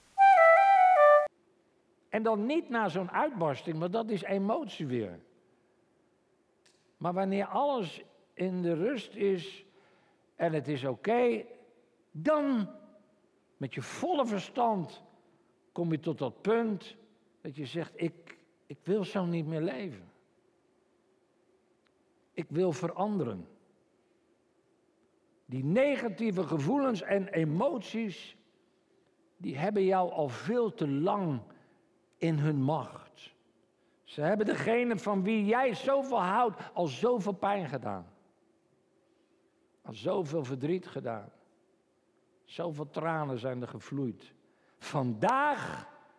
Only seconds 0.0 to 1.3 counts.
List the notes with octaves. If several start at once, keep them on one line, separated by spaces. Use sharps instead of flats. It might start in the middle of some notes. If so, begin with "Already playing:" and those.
G5
F#5
E5
G5
F#5
D5